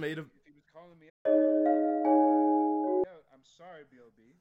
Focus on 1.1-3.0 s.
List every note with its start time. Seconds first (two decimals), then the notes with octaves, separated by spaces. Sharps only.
1.25 D#4 G#4 C#5 D#5
1.66 F5
2.04 D#4 G#4 C#5 G#5
2.84 F#4 C#5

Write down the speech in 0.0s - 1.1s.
made him? If he was calling me